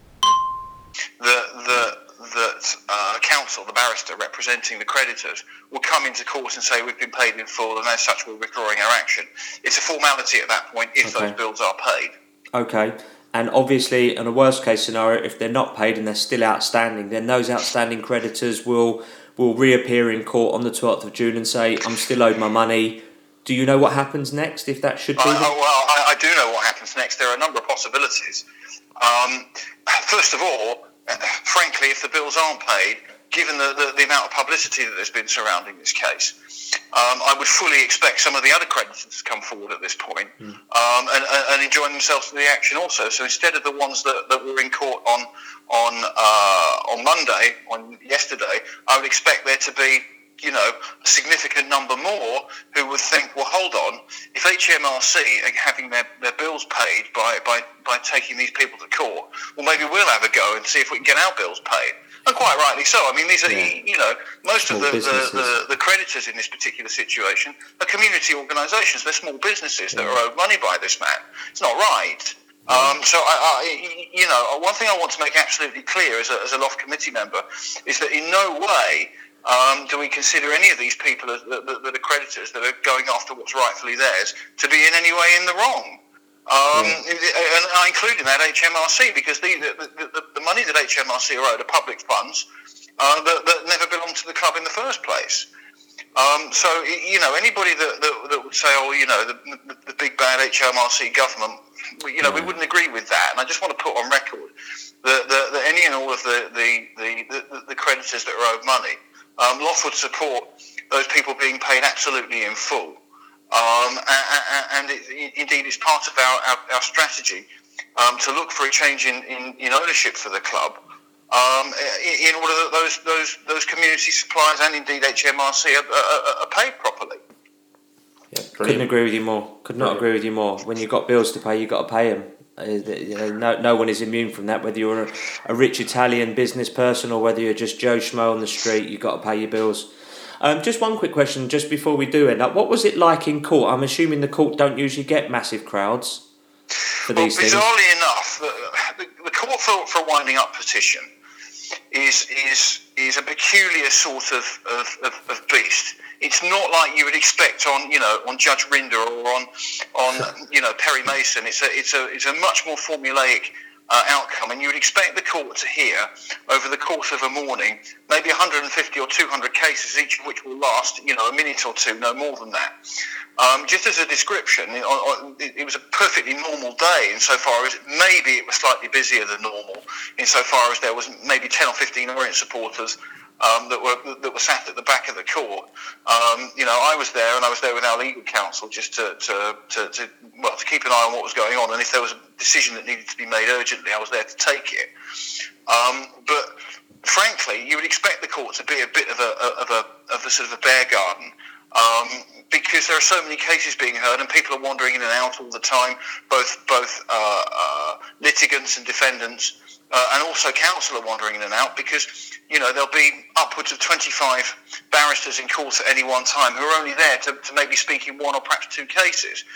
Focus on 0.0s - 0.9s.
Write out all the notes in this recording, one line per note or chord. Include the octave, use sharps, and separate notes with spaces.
C6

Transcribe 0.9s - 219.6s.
that the that uh, counsel, the barrister representing the creditors, will come into court and say we've been paid in full, and as such we're withdrawing our action. It's a formality at that point if okay. those bills are paid. Okay. And obviously, in a worst case scenario, if they're not paid and they're still outstanding, then those outstanding creditors will will reappear in court on the 12th of June and say, I'm still owed my money, do you know what happens next if that should be? Uh, well, I, I, do know what happens next. There are a number of possibilities. Um, first of all, frankly, if the bills aren't paid, given the, the, the, amount of publicity that there's been surrounding this case, um, I would fully expect some of the other creditors to come forward at this point mm. um, and, and, and join themselves in the action also. So instead of the ones that, that were in court on on uh, on Monday, on yesterday, I would expect there to be you know, a significant number more who would think, well, hold on, if HMRC are having their, their bills paid by, by, by taking these people to court, well, maybe we'll have a go and see if we can get our bills paid. And quite rightly so. I mean, these are, yeah. you know, most small of the, the, the, the, creditors in this particular situation are community organisations. They're small businesses yeah. that are owed money by this man. It's not right. Um, so, I, I, you know, one thing I want to make absolutely clear as a, as a LOFT committee member is that in no way um, do we consider any of these people as, that, that, are creditors that are going after what's rightfully theirs to be in any way in the wrong? Um, yeah. And I include in that HMRC because the, the, the, the money that HMRC are owed are public funds uh, that, that, never belonged to the club in the first place. Um, so, you know, anybody that, that, that, would say, oh, you know, the, the big bad HMRC government, you know, we wouldn't agree with that. And I just want to put on record that, that, that any and all of the, the, the, the, creditors that are owed money um, LOFT would support those people being paid absolutely in full. Um, and, and it, indeed, it's part of our, our, our strategy um, to look for a change in, in, in ownership for the club um, in order that those, those, those community suppliers and indeed HMRC are, are, are paid properly. Yeah, couldn't agree with you more. Could not agree with you more. When you've got bills to pay, you've got to pay them. No, no one is immune from that. Whether you're a, a, rich Italian business person or whether you're just Joe Schmo on the street, you've got to pay your bills. Um, just one quick question, just before we do end up. What was it like in court? I'm assuming the court don't usually get massive crowds for these well, bizarrely things. enough, the, the court for, for winding up petition is is is a peculiar sort of, of, of, of beast it's not like you would expect on you know on Judge Rinder or on on you know Perry Mason. It's a it's a it's a much more formulaic uh, outcome, and you would expect the court to hear over the course of a morning maybe 150 or 200 cases, each of which will last you know a minute or two, no more than that. Um, just as a description, it, it, was a perfectly normal day insofar as maybe it was slightly busier than normal, insofar as there was maybe 10 or 15 Orient supporters um, that were that were sat at the back of the court. Um, you know, I was there, and I was there with our legal counsel just to, to, to, to, well to keep an eye on what was going on, and if there was a decision that needed to be made urgently, I was there to take it. Um, but frankly, you would expect the court to be a bit of a of a of a sort of a bear garden. Um, because there are so many cases being heard and people are wandering in and out all the time, both both uh, uh, litigants and defendants, uh, and also counsel are wandering in and out because you know there'll be upwards of 25 barristers in court at any one time who are only there to, to maybe speak in one or perhaps two cases.